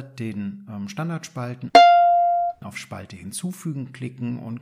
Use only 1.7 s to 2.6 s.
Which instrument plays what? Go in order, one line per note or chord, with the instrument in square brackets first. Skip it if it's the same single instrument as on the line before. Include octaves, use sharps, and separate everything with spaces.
[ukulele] F5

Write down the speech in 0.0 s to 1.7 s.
den ähm, Standardspalten